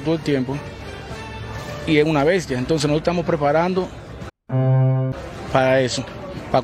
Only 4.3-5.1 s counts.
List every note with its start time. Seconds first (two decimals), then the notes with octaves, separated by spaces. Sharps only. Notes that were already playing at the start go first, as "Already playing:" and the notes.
4.49 C3